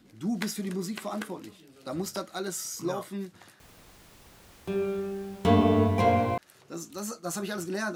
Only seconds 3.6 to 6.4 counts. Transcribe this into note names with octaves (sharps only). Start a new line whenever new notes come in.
G3
G2 A3 A#3
A#2 C5 G5